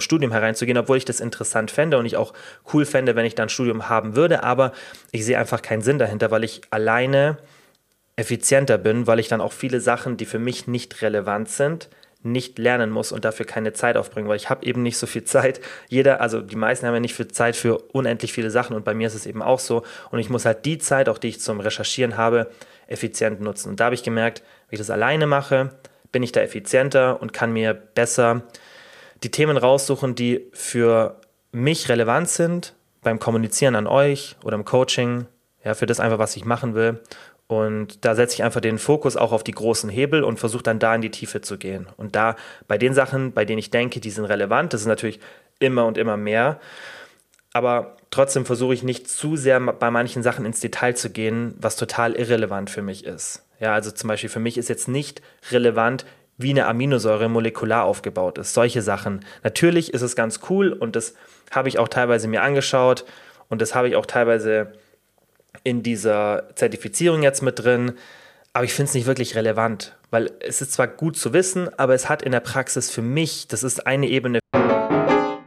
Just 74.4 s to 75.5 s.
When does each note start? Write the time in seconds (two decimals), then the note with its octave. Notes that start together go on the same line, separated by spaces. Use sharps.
74.54 B1 A2 A#3 C4 F#4 G4
74.69 A3 C#4 A4
74.90 D3 D#3 G#3 E4
75.07 C4 D4 G#4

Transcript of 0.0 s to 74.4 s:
Studium hereinzugehen, obwohl ich das interessant fände und ich auch cool fände, wenn ich dann ein Studium haben würde. Aber ich sehe einfach keinen Sinn dahinter, weil ich alleine effizienter bin, weil ich dann auch viele Sachen, die für mich nicht relevant sind, nicht lernen muss und dafür keine Zeit aufbringen, weil ich habe eben nicht so viel Zeit. Jeder, also die meisten haben ja nicht viel Zeit für unendlich viele Sachen und bei mir ist es eben auch so und ich muss halt die Zeit, auch die ich zum Recherchieren habe, effizient nutzen. Und da habe ich gemerkt, wenn ich das alleine mache, bin ich da effizienter und kann mir besser die Themen raussuchen, die für mich relevant sind beim Kommunizieren an euch oder im Coaching, ja, für das einfach, was ich machen will und da setze ich einfach den Fokus auch auf die großen Hebel und versuche dann da in die Tiefe zu gehen. Und da bei den Sachen, bei denen ich denke, die sind relevant, das ist natürlich immer und immer mehr. Aber trotzdem versuche ich nicht zu sehr bei manchen Sachen ins Detail zu gehen, was total irrelevant für mich ist. Ja, also zum Beispiel für mich ist jetzt nicht relevant, wie eine Aminosäure molekular aufgebaut ist. Solche Sachen. Natürlich ist es ganz cool und das habe ich auch teilweise mir angeschaut und das habe ich auch teilweise in dieser Zertifizierung jetzt mit drin, aber ich finde es nicht wirklich relevant, weil es ist zwar gut zu wissen, aber es hat in der Praxis für mich, das ist eine Ebene